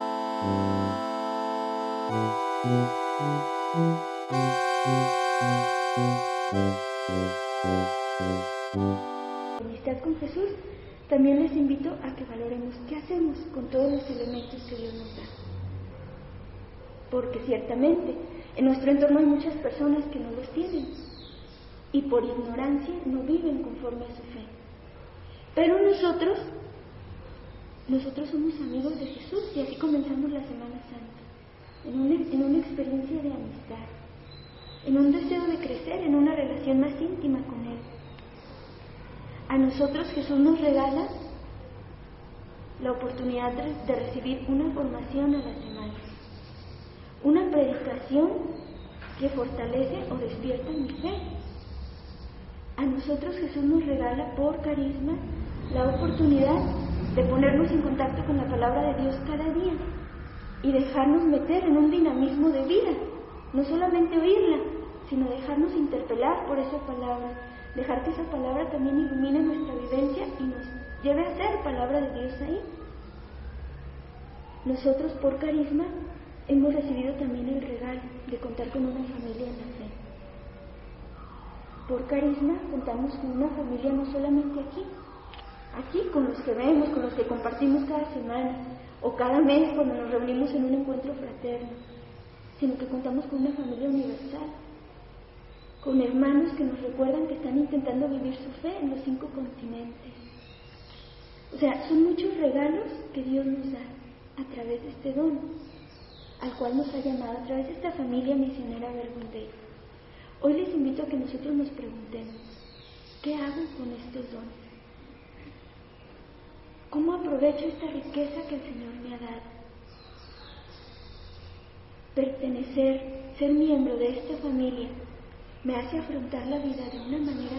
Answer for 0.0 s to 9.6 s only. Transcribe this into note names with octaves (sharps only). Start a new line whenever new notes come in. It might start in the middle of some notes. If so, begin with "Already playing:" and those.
Already playing: A3 C4 E4 A4
G2
A2 E4 G4 B4 F#5
B2
D3
E3
C3 F#4 C5 G5
C3
B2
B2
G2 G4 C5 E5 G5
F#2
F#2
F#2
G2 B3 D4 G4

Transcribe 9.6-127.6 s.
amistad con Jesús, también les invito a que valoremos qué hacemos con todos los elementos que Dios nos da. Porque ciertamente en nuestro entorno hay muchas personas que no los tienen y por ignorancia no viven conforme a su fe. Pero nosotros nosotros somos amigos de Jesús y así comenzamos la Semana Santa, en una, en una experiencia de amistad, en un deseo de crecer, en una relación más íntima con Él. A nosotros Jesús nos regala la oportunidad de, recibir una formación a la semana, una predicación que fortalece o despierta mi fe. A nosotros Jesús nos regala por carisma la oportunidad de ponernos en contacto con la palabra de Dios cada día y dejarnos meter en un dinamismo de vida, no solamente oírla, sino dejarnos interpelar por esa palabra, dejar que esa palabra también ilumine nuestra vivencia y nos lleve a ser palabra de Dios ahí. Nosotros por carisma hemos recibido también el regalo de contar con una familia en la fe. Por carisma contamos con una familia no solamente aquí, aquí con los que vemos, con los que compartimos cada semana o cada mes cuando nos reunimos en un encuentro fraterno, sino que contamos con una familia universal, con hermanos que nos recuerdan que están intentando vivir su fe en los cinco continentes. O sea, son muchos regalos que Dios nos da a través de este don, al cual nos ha llamado a través de esta familia misionera Verbundey. Hoy les invito a que nosotros nos preguntemos, ¿qué hago con estos dones? ¿Cómo aprovecho esta riqueza que el Señor me ha dado? Pertenecer, ser miembro de esta familia, me hace afrontar la vida de una manera